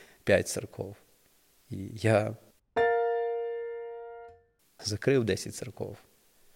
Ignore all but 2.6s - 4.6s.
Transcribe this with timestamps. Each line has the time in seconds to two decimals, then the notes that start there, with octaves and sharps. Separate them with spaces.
2.76 A#4 F5 A6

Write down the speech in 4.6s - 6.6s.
закрив 10 церков.